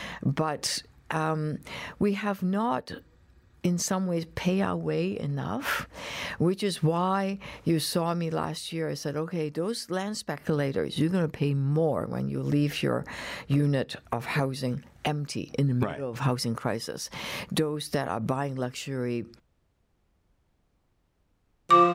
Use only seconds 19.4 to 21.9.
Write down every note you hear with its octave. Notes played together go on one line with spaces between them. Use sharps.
F3 D6